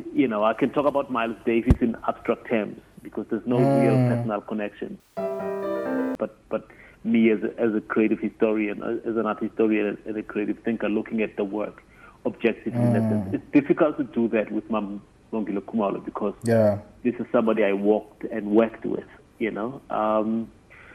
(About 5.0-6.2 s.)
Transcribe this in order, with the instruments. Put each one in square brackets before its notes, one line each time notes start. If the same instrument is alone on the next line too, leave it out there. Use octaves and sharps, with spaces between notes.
[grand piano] G3 [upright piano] E5
[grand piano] G3 [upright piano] D#5
[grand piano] E4 [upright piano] D5
[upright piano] A#4
[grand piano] C4 [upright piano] A4
[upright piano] B4